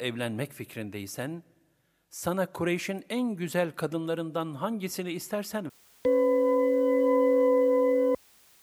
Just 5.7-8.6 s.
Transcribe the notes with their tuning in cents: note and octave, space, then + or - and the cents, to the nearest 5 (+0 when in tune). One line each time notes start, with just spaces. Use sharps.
C#4 -25 B4 +30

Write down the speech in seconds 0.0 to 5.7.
evlenmek fikrindeysen, sana Kureyş'in en güzel kadınlarından hangisini istersen